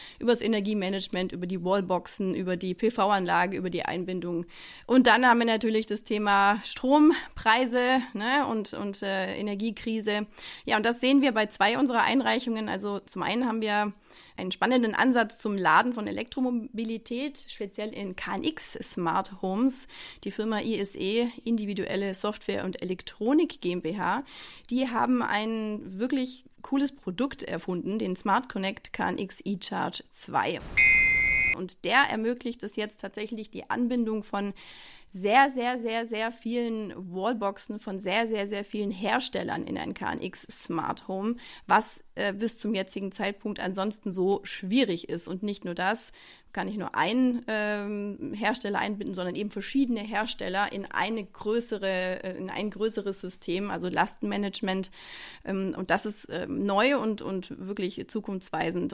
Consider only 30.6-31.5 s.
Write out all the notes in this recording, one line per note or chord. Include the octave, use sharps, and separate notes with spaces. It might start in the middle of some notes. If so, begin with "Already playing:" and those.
C7 C#7 D#7